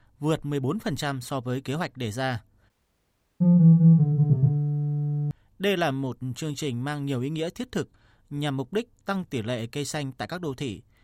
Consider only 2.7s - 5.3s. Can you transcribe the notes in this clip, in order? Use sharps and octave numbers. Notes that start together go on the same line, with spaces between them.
F3
E3
E3
D3
D3
C3
D3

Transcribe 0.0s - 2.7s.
vượt 14% so với kế hoạch đề ra.